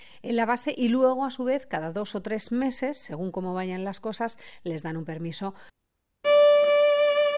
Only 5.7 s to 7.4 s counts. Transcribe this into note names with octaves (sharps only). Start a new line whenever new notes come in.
D5
D5